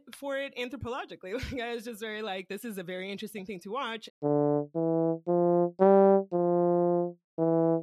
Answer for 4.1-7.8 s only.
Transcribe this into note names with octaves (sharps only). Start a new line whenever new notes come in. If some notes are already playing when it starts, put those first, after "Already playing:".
D3
E3
F3
G3
F3
E3